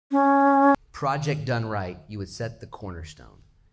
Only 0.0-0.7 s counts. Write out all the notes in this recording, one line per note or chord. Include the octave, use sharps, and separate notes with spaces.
C#4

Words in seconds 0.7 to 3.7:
project done right, you would set the cornerstone.